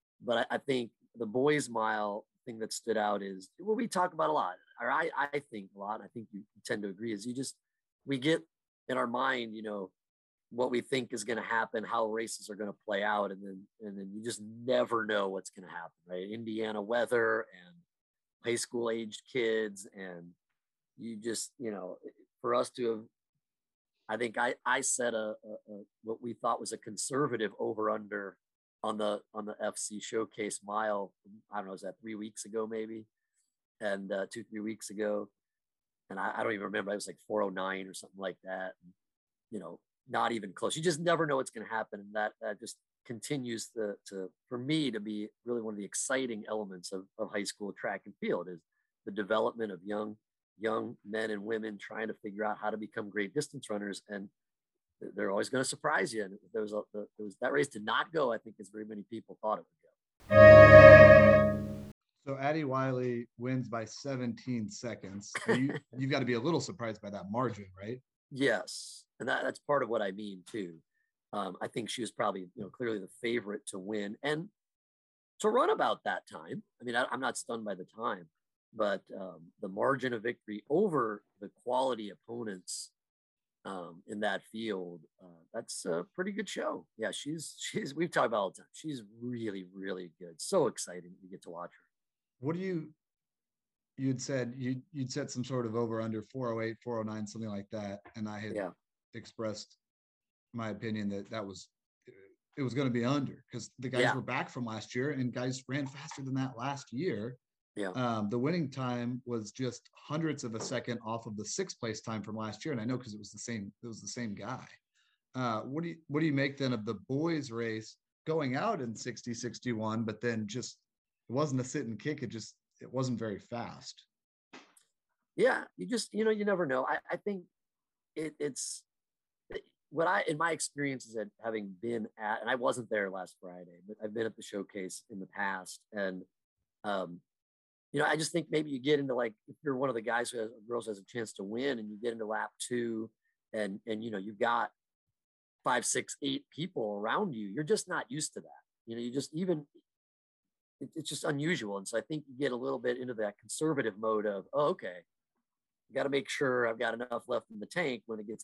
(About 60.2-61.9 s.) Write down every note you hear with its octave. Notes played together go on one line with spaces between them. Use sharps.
D2 G#2 C#5 D#5